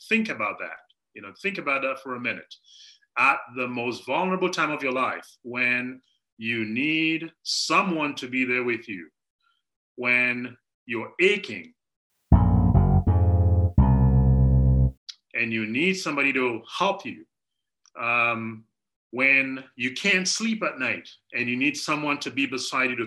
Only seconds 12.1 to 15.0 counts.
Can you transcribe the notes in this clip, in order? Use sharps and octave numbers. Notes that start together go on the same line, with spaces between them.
A#1 F#2 A2
F#1 F2
F2 G#2
C2 B2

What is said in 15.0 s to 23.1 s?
and you need somebody to help you, um, when you can't sleep at night and you need someone to be beside you to